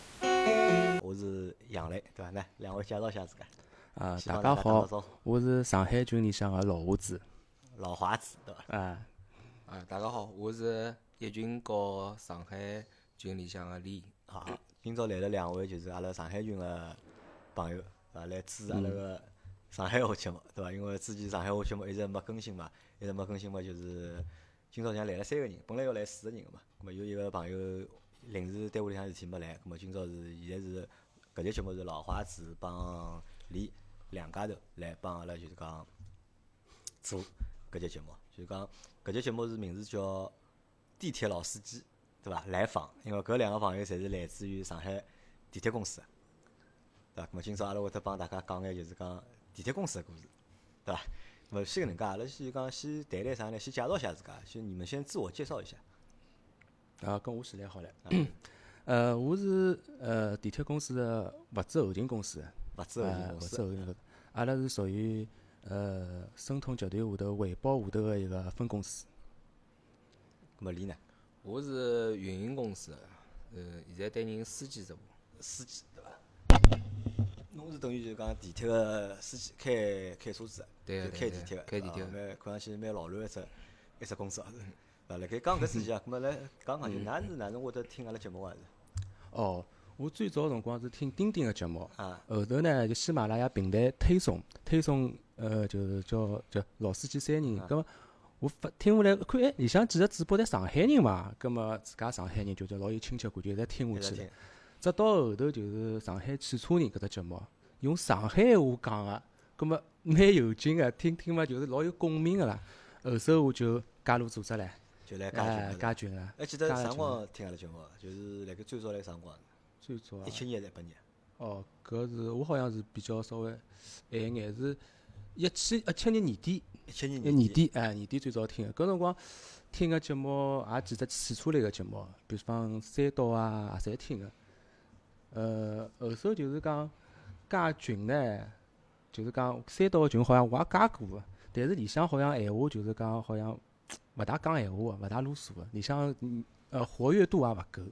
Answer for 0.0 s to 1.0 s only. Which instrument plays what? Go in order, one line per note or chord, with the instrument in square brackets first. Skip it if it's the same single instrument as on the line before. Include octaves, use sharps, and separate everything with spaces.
[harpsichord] C4 [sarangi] F#4
[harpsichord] A3
[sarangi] F#4
[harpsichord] F3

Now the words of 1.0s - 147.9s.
我是杨磊，对伐？来，两位介绍一下自家。啊，先帮大家好我是上海群里向个老胡子老华子，对伐？啊。啊，大家好，我是一群和上海群里向个李。好，今朝来了两位，就是阿拉上海群个朋友，啊？来支持阿拉个上海话节目，对伐？因为之前上海话节目一直没更新嘛，一直没更新嘛，就是今朝像来了三个人，本来要来四个人个嘛，咁么有一个朋友临时单位里向事体没来，咁么今朝是现在是搿节节目是老花子帮李两家头来帮阿拉就是讲做搿节节目，就是讲搿节节目是名字叫地铁老司机，对伐？来访，因为搿两个朋友侪是来自于上海地铁公司的，对伐？咁么今朝阿拉会得帮大家讲眼就是讲地铁公司的故事，对伐？咁么先搿能介，阿拉先讲先谈谈啥呢？先介绍一下自家，先你们先自我介绍一下。啊，跟我先来好了。呃，我是呃地铁公司的物资后勤公司的，物资后勤，公司资后勤，阿拉是属于呃申通集团下头维保下头个一个分公司。咁么李呢？我是运营公司的，呃，现在担任司机职务。司机对伐？侬是等于就是讲地铁个司机，开开车子对个对开地铁个，开地铁个啊蛮看上去蛮老卵一只一只公司啊。辣盖讲搿事体啊，咁么来讲讲就，㑚是哪能会得听阿拉节目啊？是哦，我最早辰光是听钉钉个节目，啊，后头呢就喜马拉雅平台推送推送，呃，就是叫叫老司机三人。葛么我发听下来，看哎，里向几个主播侪上海人嘛，葛么自家上海人就叫老有亲切感就，一直听下去了。。直到后头就是上海汽车人搿只节目，用上海话讲个，葛么蛮有劲个，听听嘛就是老有共鸣个啦。后首我就加入组织唻，就来加哎，群加群了。还记得啥辰光听阿拉节目啊？就是辣盖最早来啥辰光？最早啊一，七年还是一八年？哦，搿是我好像是比较稍微晚一眼，是一七一七年年底。一七年一年底，哎，年底最早听个，搿辰光听个节目也几只汽车类个节目，比方三刀啊，也侪听个。呃，后首就是讲加群呢，就是讲三刀个群好像我也加过个，但是里向好像闲话就是讲好像勿大讲闲话个，勿大啰嗦个，里向嗯呃活跃度也勿够。